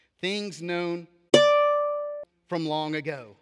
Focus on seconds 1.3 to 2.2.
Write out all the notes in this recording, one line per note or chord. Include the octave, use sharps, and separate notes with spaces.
D5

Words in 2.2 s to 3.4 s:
from long ago.